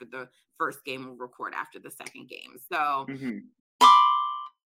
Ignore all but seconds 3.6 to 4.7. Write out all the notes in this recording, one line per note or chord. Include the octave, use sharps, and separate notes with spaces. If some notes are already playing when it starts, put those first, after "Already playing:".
B5 C6 D6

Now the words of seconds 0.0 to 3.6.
the first game we'll record after the second game. So Mhm.